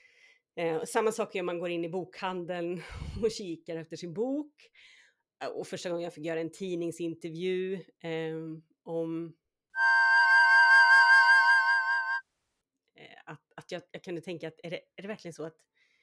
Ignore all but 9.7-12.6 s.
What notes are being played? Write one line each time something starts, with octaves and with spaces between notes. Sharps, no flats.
F5 A#5 C6 G6